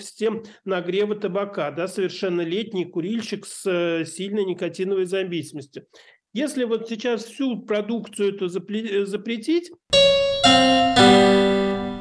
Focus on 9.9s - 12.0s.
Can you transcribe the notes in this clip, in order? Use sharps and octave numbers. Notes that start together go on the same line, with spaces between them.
C#5
C4 F5
G3 B3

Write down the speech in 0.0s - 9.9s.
систем нагрева табака, да, совершеннолетний курильщик с э, сильной никотиновой зависимостью, если вот сейчас всю продукцию эту запретить,